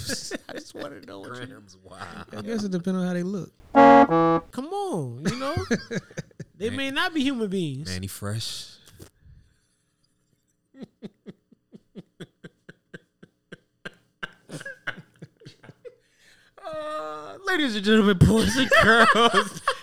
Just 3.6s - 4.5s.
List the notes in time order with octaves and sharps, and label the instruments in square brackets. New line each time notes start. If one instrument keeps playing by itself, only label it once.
[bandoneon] A#3 C#4
E3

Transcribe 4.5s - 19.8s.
Come on, you know? they may not be human beings. Mannie Fresh. Uh, ladies and gentlemen, boys and girls,